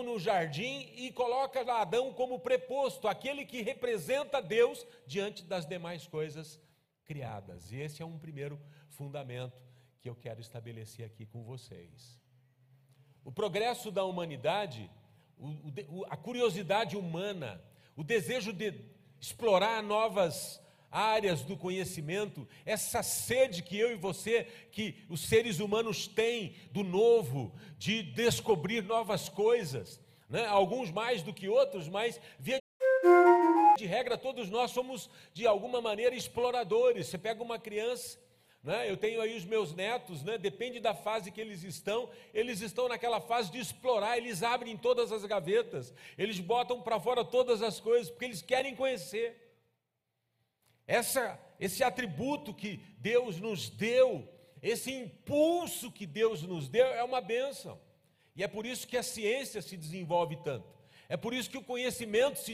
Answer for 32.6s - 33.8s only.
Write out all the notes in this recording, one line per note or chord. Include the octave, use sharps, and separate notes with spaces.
C5
F4
A#5
E4
G#5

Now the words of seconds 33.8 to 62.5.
de regra todos nós somos de alguma maneira exploradores. Você pega uma criança, né? eu tenho aí os meus netos, né? depende da fase que eles estão, eles estão naquela fase de explorar, eles abrem todas as gavetas, eles botam para fora todas as coisas, porque eles querem conhecer. Essa, esse atributo que Deus nos deu, esse impulso que Deus nos deu, é uma bênção. E é por isso que a ciência se desenvolve tanto. É por isso que o conhecimento se